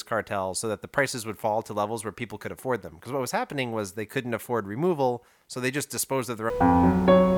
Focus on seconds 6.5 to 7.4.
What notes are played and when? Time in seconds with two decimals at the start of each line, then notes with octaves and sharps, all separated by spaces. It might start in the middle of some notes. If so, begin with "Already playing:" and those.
Already playing: B4
6.60 F2
6.83 F#3
7.08 F#3 C#5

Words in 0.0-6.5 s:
cartel so that the prices would fall to levels where people could afford them. Because what was happening was they couldn't afford removal, so they just disposed of their